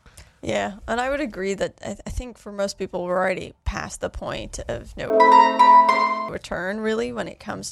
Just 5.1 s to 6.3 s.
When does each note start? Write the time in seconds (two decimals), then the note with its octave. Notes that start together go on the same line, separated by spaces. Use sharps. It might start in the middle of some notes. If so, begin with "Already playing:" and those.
Already playing: A3 C4 D#4
5.20 B5
5.32 A#5
5.59 B5
5.89 C6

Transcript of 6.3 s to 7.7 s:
return, really, when it comes